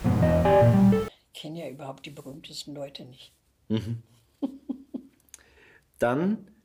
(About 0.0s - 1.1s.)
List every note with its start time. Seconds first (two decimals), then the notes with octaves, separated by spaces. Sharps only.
0.04 F2 G#2 B2
0.20 E2 D#5
0.45 G4 D5 G#5
0.61 A#2
0.73 G3
0.92 A4